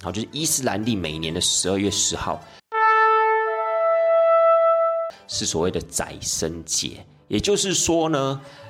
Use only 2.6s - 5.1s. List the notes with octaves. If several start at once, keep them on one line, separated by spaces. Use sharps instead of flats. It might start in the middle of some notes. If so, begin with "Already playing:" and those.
A4
E5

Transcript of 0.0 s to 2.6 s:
好，就是伊斯兰历每年的十二月十号